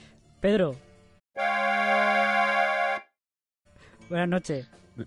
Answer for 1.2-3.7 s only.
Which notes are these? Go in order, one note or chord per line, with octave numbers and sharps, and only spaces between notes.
G#3 C#5 F5 G5